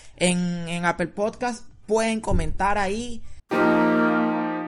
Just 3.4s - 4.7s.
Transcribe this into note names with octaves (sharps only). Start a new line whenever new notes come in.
F3 A#3 D#4 G4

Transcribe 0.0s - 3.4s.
En, en Apple Podcast. Pueden comentar ahí